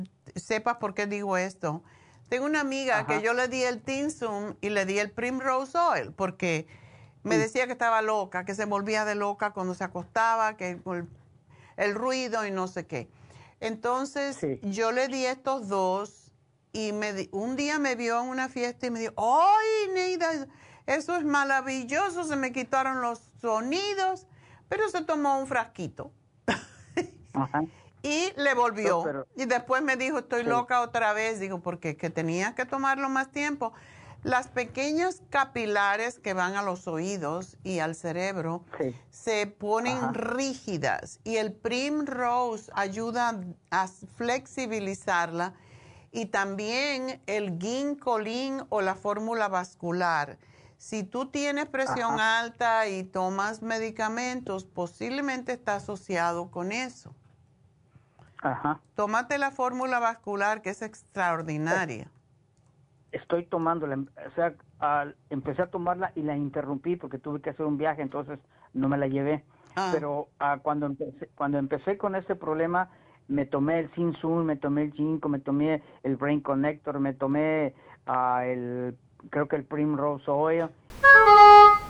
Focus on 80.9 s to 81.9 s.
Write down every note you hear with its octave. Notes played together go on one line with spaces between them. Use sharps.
C#5
A4
G#4
G#4